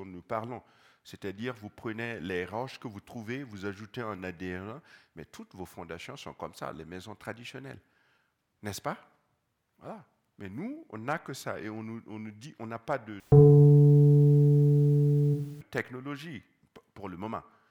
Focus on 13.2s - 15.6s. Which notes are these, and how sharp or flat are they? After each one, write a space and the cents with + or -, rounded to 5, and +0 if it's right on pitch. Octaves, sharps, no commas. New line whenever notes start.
D3 -20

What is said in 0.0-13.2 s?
nous parlons, c'est-à-dire vous prenez les roches que vous trouvez, vous ajoutez un ADN, mais toutes vos fondations sont comme ça, les maisons traditionnelles. N'est-ce pas? Voilà. Mais nous, on n'a que ça et on nous, nous dit on n'a pas de